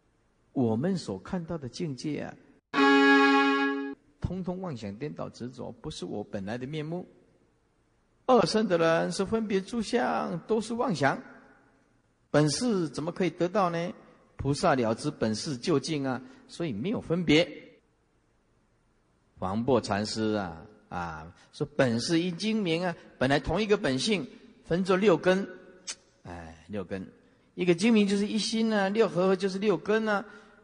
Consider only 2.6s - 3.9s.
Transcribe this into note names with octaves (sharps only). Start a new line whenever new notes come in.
C#4 G#4